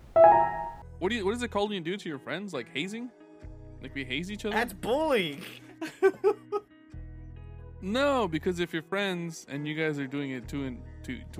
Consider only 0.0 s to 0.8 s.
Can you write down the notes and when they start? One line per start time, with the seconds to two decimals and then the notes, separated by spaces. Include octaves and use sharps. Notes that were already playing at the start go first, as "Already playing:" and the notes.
0.16 E5
0.24 G#5
0.32 A#5